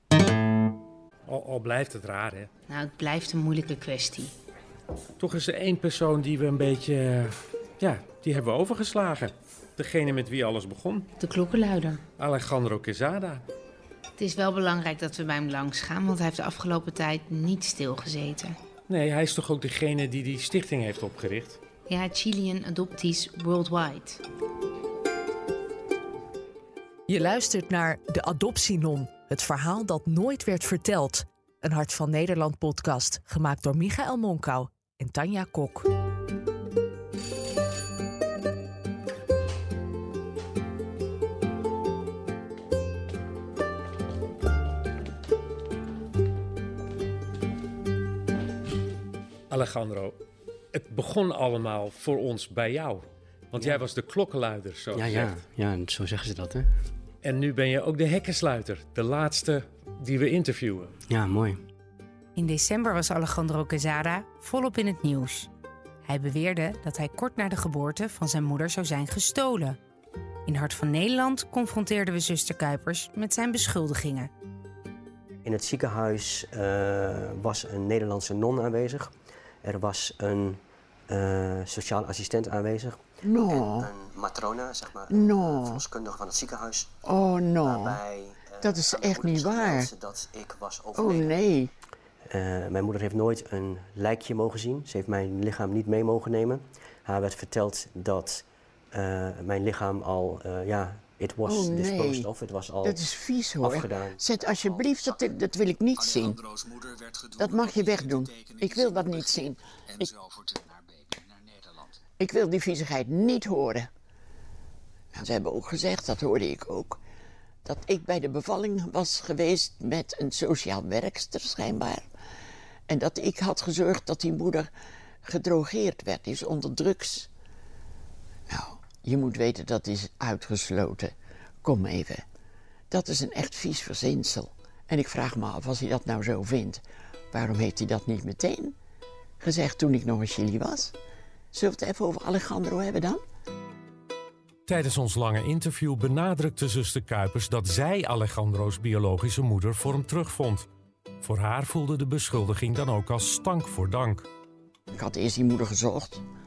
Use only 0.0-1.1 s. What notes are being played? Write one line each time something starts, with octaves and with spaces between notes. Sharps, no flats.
D#3
G3
A2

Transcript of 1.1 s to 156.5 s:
Al, al blijft het raar, hè? Nou, het blijft een moeilijke kwestie. Toch is er één persoon die we een beetje... eh, Ja, die hebben we overgeslagen. Degene met wie alles begon. De klokkenluider. Alejandro Quesada. Het is wel belangrijk dat we bij hem langs gaan, want hij heeft de afgelopen tijd niet stilgezeten. Nee, hij is toch ook degene die die stichting heeft opgericht? Ja, Chilean Adopties Worldwide. Je luistert naar De Adoptienon, het verhaal dat nooit werd verteld. Een Hart van Nederland podcast, gemaakt door Michael Monkau en Tanja Kok. Alejandro, het begon allemaal voor ons bij jou. Want jij was de klokkenluider, zo Ja, ja, gezegd. ja, zo zeggen ze dat, hè? En nu ben je ook de hekkensluiter. De laatste die we interviewen. Ja, mooi. In december was Alejandro Quesada volop in het nieuws. Hij beweerde dat hij kort na de geboorte van zijn moeder zou zijn gestolen. In Hart van Nederland confronteerden we zuster Kuipers met zijn beschuldigingen. In het ziekenhuis eh, was een Nederlandse non aanwezig. Er was een eh, sociaal assistent aanwezig. No, Een matrona, zeg maar. No. Verloskundige van het ziekenhuis. oh no. Waarbij, eh, Dat is echt niet waar. Dat ik was Oh overleden. nee. Eh, mijn moeder heeft nooit een lijkje mogen zien. Ze heeft mijn lichaam niet mee mogen nemen. Haar werd verteld dat mijn lichaam al, ja, it was Oh, nee. disposed of. Het was al Dat is vies hoor. afgedaan. Zet alsjeblieft, dat, dat wil ik niet zien. Alejandro's Dat mag je wegdoen. Ik wil dat niet zien. En haar baby naar Nederland. Ik wil die viezigheid niet horen. En ze hebben ook gezegd, dat hoorde ik ook, dat ik bij de bevalling was geweest met een sociaal werkster schijnbaar. En dat ik had gezorgd dat die moeder gedrogeerd werd, is onder drugs. Je moet weten dat is uitgesloten. Kom even. Dat is een echt vies verzinsel. En ik vraag me af, als hij dat nou zo vindt, waarom heeft hij dat niet meteen gezegd toen ik nog in Chili was? Zullen we het even over Alejandro hebben dan? Tijdens ons lange interview benadrukte zuster Kuipers dat zij Alejandro's biologische moeder voor hem terugvond. Voor haar voelde de beschuldiging dan ook als stank voor dank. Ik had eerst die moeder gezocht.